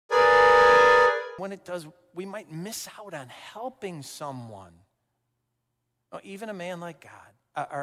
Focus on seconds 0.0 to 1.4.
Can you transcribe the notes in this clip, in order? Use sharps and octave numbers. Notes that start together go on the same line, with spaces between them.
G#4 A#4 B4 D5 G#5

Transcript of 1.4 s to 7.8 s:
when it does, we might miss out on helping someone. even a man like God, uh, or